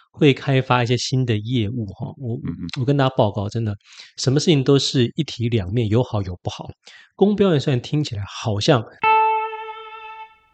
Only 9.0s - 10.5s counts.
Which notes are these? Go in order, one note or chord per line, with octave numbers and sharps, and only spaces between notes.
A4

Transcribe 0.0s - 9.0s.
会开发一些新的业务哈。我我跟大家报告，真的，什么事情都是一体两面，有好有不好。公标案虽然听起来好像